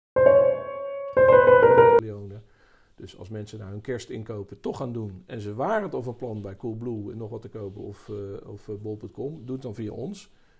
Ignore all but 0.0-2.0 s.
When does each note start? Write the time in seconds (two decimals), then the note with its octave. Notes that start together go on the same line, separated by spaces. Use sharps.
0.16 C5
0.26 C#5
1.17 C5
1.28 C5
1.32 B4
1.47 B4
1.63 A#4
1.71 B4
1.78 A#4